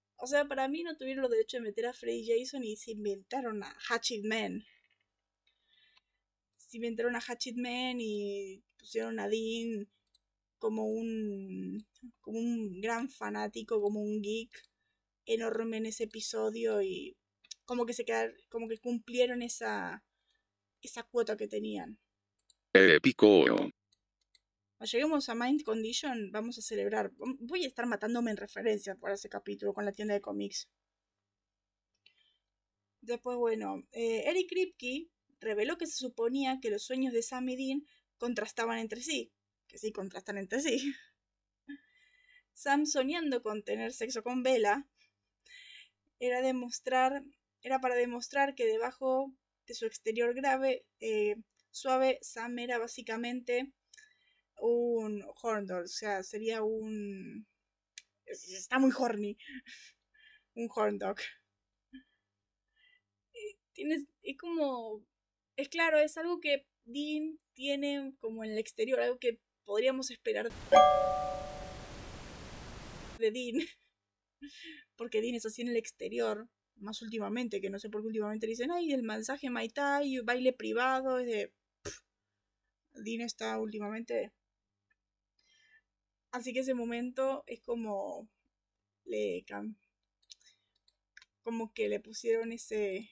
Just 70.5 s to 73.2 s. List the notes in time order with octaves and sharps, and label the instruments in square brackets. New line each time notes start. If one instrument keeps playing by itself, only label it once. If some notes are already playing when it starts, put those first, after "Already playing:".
[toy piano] C#5 D5 F#5 D6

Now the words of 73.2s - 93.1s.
de Dean. Porque Dean es así en el exterior, más últimamente, que no sé por qué últimamente dicen, ay, el mensaje Maitai, baile privado, es de... Dean está últimamente. Así que ese momento es como. Le. Como que le pusieron ese.